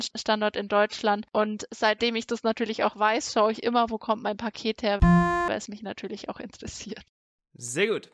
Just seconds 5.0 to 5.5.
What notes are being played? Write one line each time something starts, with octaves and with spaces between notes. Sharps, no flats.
F3 F4